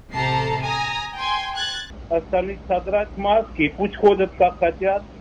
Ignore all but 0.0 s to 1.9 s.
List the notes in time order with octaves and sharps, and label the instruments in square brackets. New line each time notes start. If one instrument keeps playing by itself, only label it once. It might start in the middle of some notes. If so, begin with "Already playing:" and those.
[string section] A1 C3 A4 A5 A#5 C7
G#5 A#5 D#6 A#6
G5 G#5 C6
F#6 G#6 A6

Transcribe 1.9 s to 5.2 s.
остальных содрать маски, и пусть ходят как хотят